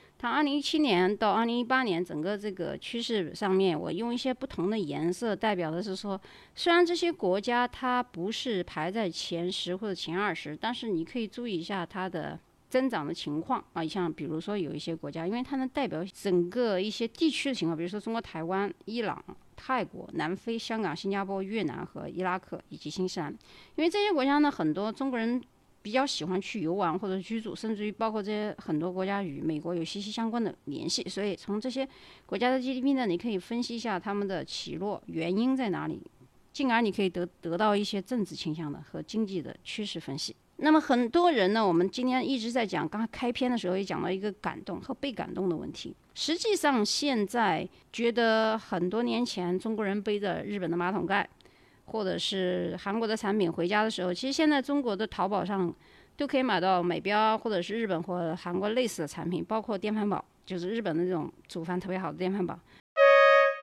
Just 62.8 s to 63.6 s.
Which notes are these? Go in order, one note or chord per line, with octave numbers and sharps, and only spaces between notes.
C#5 D#5